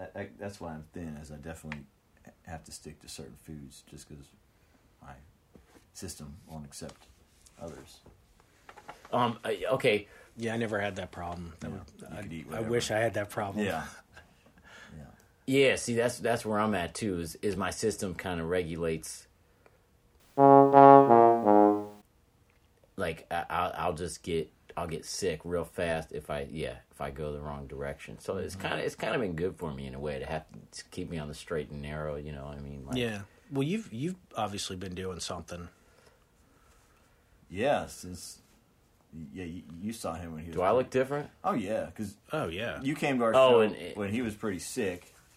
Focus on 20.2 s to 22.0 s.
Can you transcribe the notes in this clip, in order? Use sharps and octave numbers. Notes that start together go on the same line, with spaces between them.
C#3
C#3
A#2
G#2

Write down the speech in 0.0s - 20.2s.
That, that, that's why I'm thin. Is I definitely have to stick to certain foods just because my system won't accept others. Um okay, yeah, I never had that problem. That Yeah, would- you I, could eat I wish I had that problem. Yeah. Yeah. Yeah, see, that's that's where I'm at too. Is is my system kind of regulates?